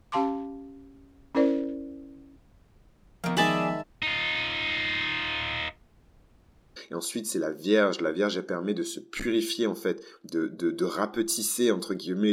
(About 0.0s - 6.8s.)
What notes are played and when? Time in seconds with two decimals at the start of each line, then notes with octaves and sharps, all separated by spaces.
0.12 C#4 G4 F5 A5 C6 D6
1.35 C#4 E4 A#4 C5 D5
3.24 D#3 F3 A#3 B3
3.37 D#3 G#3 D4 G#4 D5 E5 A5 B5
4.03 D#4 F4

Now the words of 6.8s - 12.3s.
Et ensuite, c'est la Vierge. La Vierge, elle permet de se purifier, en fait, de, de, de rapetisser, entre guillemets,